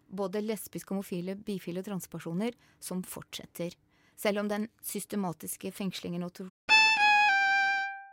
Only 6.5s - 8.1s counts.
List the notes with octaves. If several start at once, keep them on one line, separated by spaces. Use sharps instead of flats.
A5
G#5
G5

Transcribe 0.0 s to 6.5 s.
både lesbiske, homofile, bifile og transpersoner som fortsetter. Selv om den systematiske fengslingen og